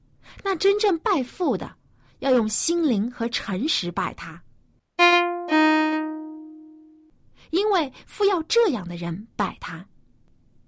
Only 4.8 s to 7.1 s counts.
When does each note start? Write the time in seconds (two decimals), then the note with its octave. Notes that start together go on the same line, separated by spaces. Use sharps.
4.99 F4
5.49 D#4